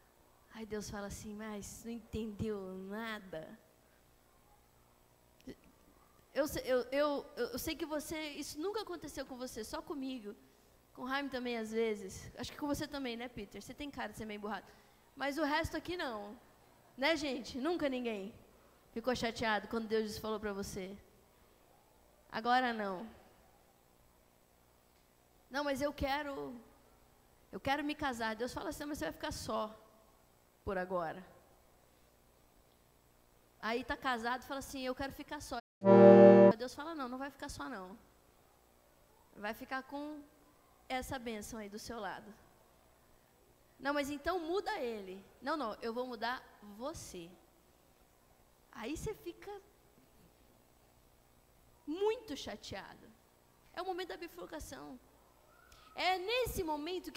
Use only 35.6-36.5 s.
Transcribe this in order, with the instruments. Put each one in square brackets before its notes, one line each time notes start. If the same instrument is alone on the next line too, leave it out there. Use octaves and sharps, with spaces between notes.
[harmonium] A#2 G3